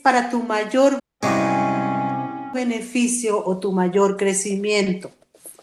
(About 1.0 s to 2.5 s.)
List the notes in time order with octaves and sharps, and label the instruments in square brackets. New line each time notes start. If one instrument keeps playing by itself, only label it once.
[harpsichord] G2 F#3 G#3 [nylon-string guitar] C3 [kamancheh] C#4 [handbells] E4 G5 G#5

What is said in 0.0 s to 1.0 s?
para tu mayor